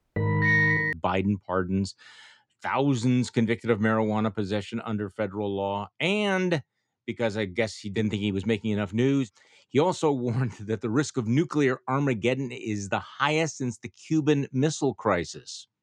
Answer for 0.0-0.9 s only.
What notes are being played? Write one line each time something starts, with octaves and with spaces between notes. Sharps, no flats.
G#2 D#3 A#4 B5
A#6 C#7
B6